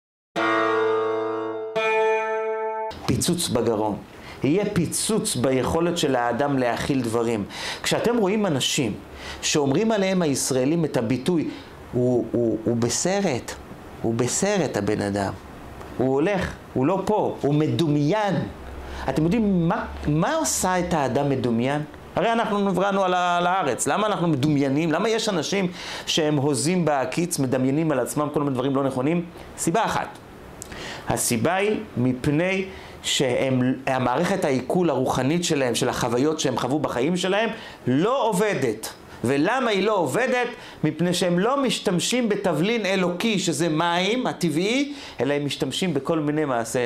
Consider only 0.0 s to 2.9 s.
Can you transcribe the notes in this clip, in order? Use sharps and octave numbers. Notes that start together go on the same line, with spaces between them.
A2 A#3
A3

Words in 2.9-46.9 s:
פיצוץ בגרון. יהיה פיצוץ ביכולת של האדם להכיל דברים. כשאתם רואים אנשים שאומרים עליהם הישראלים את הביטוי, הוא, הוא, הוא בסרט, הוא בסרט הבן אדם. הוא הולך, הוא לא פה, הוא מדומיין. אתם יודעים מה, מה עושה את האדם מדומיין? הרי אנחנו נבראנו על הארץ, למה אנחנו מדומיינים? למה יש אנשים שהם הוזים בהקיץ, מדמיינים על עצמם כל מיני דברים לא נכונים? סיבה אחת. הסיבה היא מפני שהמערכת העיכול הרוחנית שלהם, של החוויות שהם חוו בחיים שלהם, לא עובדת. ולמה היא לא עובדת? מפני שהם לא משתמשים בתבלין אלוקי, שזה מים, הטבעי, אלא הם משתמשים בכל מיני מעשי